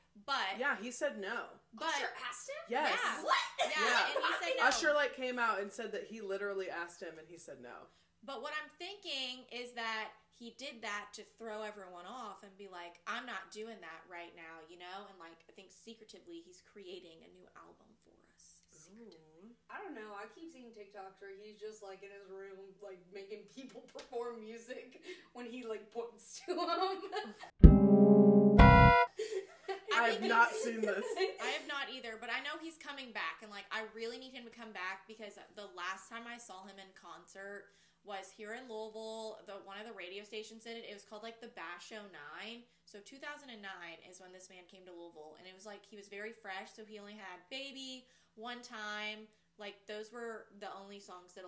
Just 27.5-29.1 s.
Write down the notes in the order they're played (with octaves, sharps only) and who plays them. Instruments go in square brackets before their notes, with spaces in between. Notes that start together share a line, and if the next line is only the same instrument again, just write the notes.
[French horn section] C#3 G3 G#3 [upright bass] C4
[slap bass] E1 C2 G#2 [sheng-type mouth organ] B4 F5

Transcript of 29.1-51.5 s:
I have not seen this. I have not either, but I know he's coming back, and like I really need him to come back because the last time I saw him in concert was here in Louisville. The one of the radio stations did it. It was called like the Bash Show Nine. So 2009 is when this man came to Louisville, and it was like he was very fresh. So he only had "Baby" one time, Like those were the only songs that a